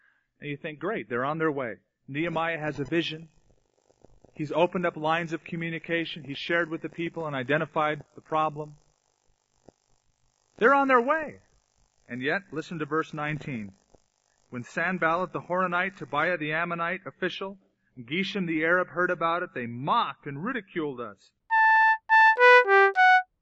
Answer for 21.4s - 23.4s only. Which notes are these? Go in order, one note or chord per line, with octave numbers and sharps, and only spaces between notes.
A5
A5
B4
G4
F#5